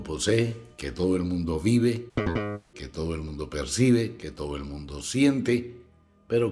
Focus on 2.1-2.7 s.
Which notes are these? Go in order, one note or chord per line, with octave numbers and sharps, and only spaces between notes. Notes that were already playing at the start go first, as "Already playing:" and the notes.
G#2
E2
G#2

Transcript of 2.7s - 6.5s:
que todo el mundo percibe, que todo el mundo siente, pero